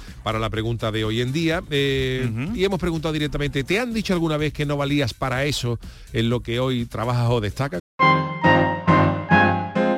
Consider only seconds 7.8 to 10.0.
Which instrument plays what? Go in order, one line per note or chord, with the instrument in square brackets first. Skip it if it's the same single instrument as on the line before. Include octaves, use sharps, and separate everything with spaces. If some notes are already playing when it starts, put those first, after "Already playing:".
[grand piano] F2 D#3 G3 C4 [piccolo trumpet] C6
[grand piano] G#1 G2 F3 C4 D#4 [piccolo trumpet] A#5
[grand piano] G#1 G2 F3 C4 D#4 [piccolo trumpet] C6
[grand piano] G2 F3 G#3 C4 [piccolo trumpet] G#5
[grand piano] F3 G#3 C4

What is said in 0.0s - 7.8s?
para la pregunta de hoy en día. eh, Y hemos preguntado directamente, ¿te han dicho alguna vez que no valías para eso en lo que hoy trabajas o destacas?